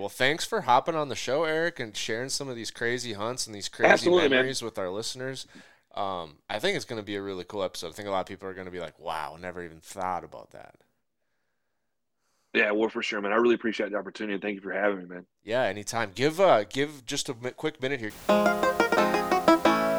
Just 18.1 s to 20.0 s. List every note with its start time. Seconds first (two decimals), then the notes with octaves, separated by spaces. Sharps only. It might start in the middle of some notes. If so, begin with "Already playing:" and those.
18.29 F3 G#3
18.46 F5
18.63 C5
18.80 A#4
18.92 A#4
18.97 F3 G#3 C4 D#4 A4
19.14 G#4
19.31 F#4
19.48 E4
19.65 E3 A3 C#4 E4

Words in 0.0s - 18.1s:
Well, thanks for hopping on the show, Eric, and sharing some of these crazy hunts and these crazy Absolutely, man. memories with our listeners. Um, I think it's going to be a really cool episode. I think a lot of people are going to be like, "Wow, never even thought about that." Yeah, well, for sure, man. I really appreciate the opportunity and thank you for having me, man. Yeah, anytime. Give uh, give just a quick minute here.